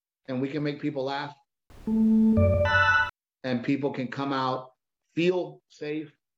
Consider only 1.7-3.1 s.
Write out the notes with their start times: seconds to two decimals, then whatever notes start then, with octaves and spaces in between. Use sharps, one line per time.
1.87 A3
2.37 F#2 D5
2.65 A5 B5 E6 F#6